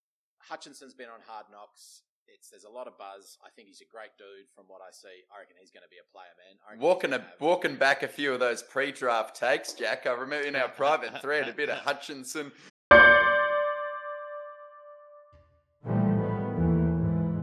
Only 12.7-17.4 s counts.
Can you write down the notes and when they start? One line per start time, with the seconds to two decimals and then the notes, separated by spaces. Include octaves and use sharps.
12.91 D5 C6 G6 C#7
15.85 A#2 D3 E3 F3 G3 A3
16.17 A2 D#3 G3 B3
16.52 D#2 E3 A3
16.95 G#2 E3